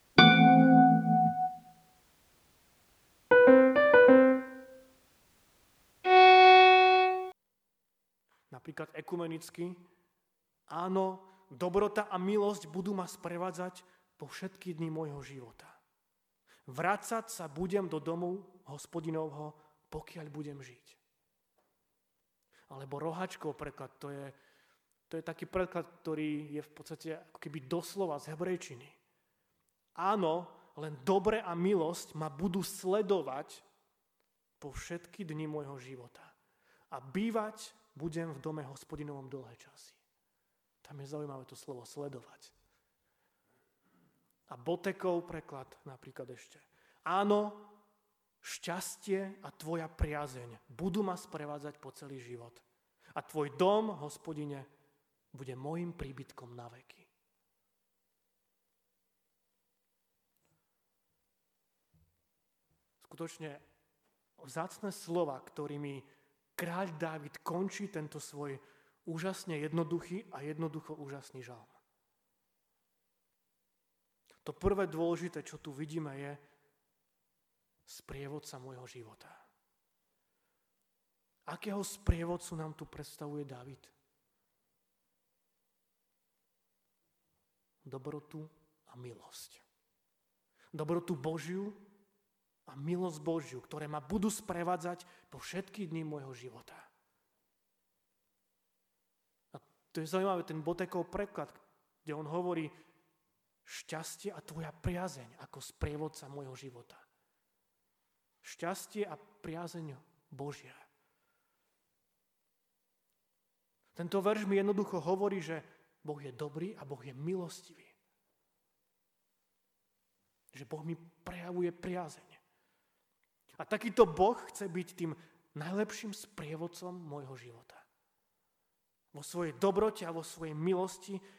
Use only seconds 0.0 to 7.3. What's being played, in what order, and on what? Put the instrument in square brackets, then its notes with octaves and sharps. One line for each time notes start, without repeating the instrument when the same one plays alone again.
[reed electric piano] E3 A3 B3 [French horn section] C4 [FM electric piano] F#5 [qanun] D6
[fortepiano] B4
C4
D5
B4
C4
[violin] F#4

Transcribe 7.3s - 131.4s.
Napríklad ekumenicky, áno, dobrota a milosť budú ma sprevádzať po všetky dni môjho života. Vracať sa budem do domu hospodinovho, pokiaľ budem žiť. Alebo rohačkov preklad, to je, to je taký preklad, ktorý je v podstate ako keby doslova z hebrejčiny. Áno, len dobre a milosť ma budú sledovať po všetky dni môjho života. A bývať budem v dome hospodinovom dlhé časy. Tam je zaujímavé to slovo sledovať. A Botekov preklad napríklad ešte. Áno, šťastie a tvoja priazeň budú ma sprevádzať po celý život. A tvoj dom, hospodine, bude môjim príbytkom na veky. Skutočne vzácne slova, ktorými kráľ Dávid končí tento svoj úžasne jednoduchý a jednoducho úžasný žalm. To prvé dôležité, čo tu vidíme, je, sprievodca môjho života. Akého sprievodcu nám tu predstavuje David? Dobrotu a milosť. Dobrotu Božiu a milosť Božiu, ktoré ma budú sprevádzať po všetky dny môjho života. A to je zaujímavé, ten Botekov preklad, kde on hovorí šťastie a tvoja priazeň ako sprievodca môjho života šťastie a priazeň Božia. Tento verš mi jednoducho hovorí, že Boh je dobrý a Boh je milostivý. Že Boh mi prejavuje priazeň. A takýto Boh chce byť tým najlepším sprievodcom môjho života. Vo svojej dobrote a vo svojej milosti